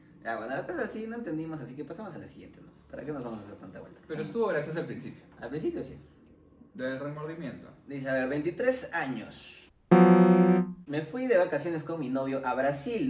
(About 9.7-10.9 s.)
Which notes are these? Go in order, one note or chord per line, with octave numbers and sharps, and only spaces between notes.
F3 F#3 B3